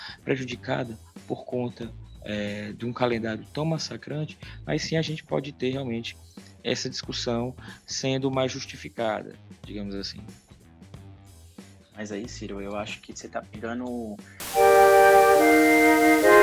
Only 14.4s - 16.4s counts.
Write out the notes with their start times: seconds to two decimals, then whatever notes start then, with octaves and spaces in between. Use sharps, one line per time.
14.53 G4 A#4 D5 G5
15.37 D#4 A#4 F5
16.21 F4 G#4 C5 D#5